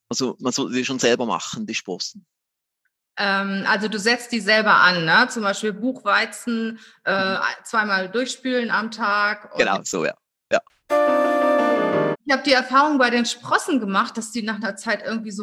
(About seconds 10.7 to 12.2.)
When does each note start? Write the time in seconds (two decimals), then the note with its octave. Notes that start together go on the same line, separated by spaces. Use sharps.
10.90 D4 F4 D5
11.07 C4 D#4
11.24 D4 F4
11.41 C4 D#4
11.58 A#3 D4
11.70 A#3
11.76 F3 G#3
11.93 D#3 G3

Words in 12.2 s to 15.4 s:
Ich habe die Erfahrung bei den Sprossen gemacht, dass die nach einer Zeit irgendwie so